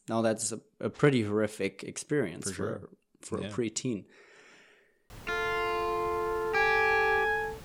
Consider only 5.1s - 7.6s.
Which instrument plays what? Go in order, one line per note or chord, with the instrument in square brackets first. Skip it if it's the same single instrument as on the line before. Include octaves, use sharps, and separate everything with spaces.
[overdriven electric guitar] F4 [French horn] A4
[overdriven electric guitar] G4 [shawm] G#5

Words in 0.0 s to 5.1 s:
Now that's a, a pretty horrific experience for sure. for, Yeah. a preteen.